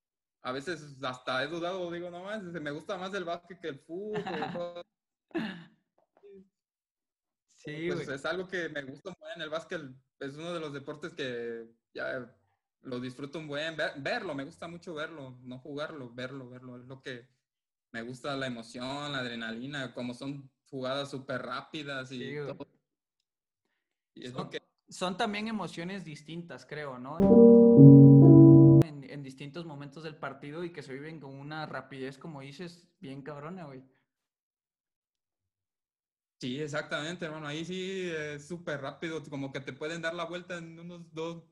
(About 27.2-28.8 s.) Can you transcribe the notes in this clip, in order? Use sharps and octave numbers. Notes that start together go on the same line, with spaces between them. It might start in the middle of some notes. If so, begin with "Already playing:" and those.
Already playing: G3
A#3
C#3
E4